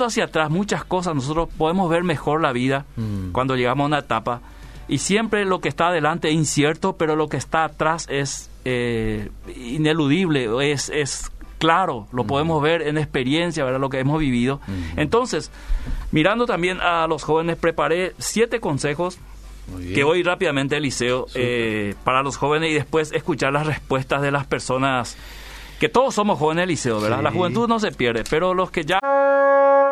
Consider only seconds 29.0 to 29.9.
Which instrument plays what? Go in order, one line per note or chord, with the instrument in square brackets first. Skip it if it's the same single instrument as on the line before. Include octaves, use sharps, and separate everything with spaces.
[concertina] C#4